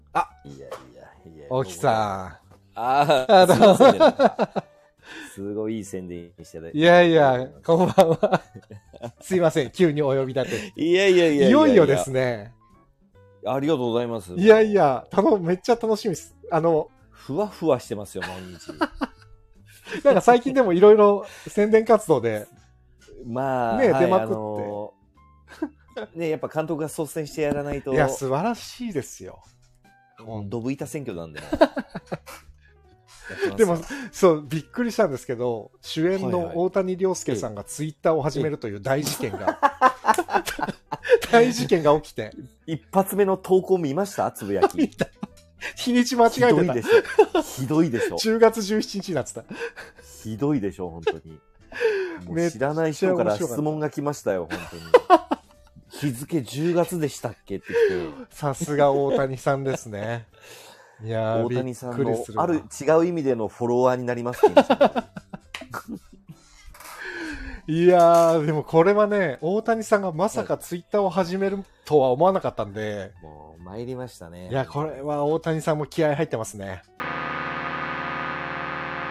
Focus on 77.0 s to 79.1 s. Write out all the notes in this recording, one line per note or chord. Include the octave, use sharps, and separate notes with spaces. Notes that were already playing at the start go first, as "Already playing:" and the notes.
Already playing: D#2 C#3 F3 B3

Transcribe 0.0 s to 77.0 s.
いやいやいや。沖さあああ、すいませんねん。すごいいい宣伝して。いやいや、こんばんは。すいません、急にお呼び立て。いやいやいやいよいよです。ね。ありがとうございます。いやい。や、たの、めっちゃ楽しみです。あの、ふわふわしてますよ、毎日。なんか最近でもいろいろ宣伝活動で、まあ、ねはい出まくって。あのーねやっぱ監督が率先してやらないと、いや、素晴らしいですよ。ほんドブ板選挙なんで。でも、そう、びっくりしたんですけど、主演の大谷亮介さんがツイッターを始めるという大事件が、大事件が起きて、一発目の投稿見ました？つぶやき。日にち間違ひどいえてた。でしょ。ひどいでしょ。10月17日になってた。ひどいでしょ、本当に。もう知らない人から質問が来ましたよ、本当に。日付10月でしたっけって来て、さすが大谷さんですね。いやー大谷さんのある違う意味でのフォロワーになりますいやー、でもこれはね、大谷さんがまさかツイッターを始めるとは思わなかったんで、もう参りましたね。いや、これは大谷さんも気合入ってますね。